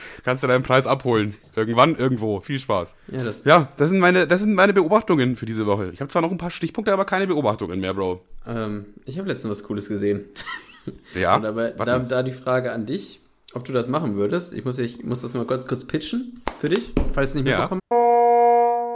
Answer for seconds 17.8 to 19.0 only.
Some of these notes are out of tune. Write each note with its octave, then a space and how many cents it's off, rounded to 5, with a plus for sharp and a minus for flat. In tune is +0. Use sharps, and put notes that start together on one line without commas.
A#3 +35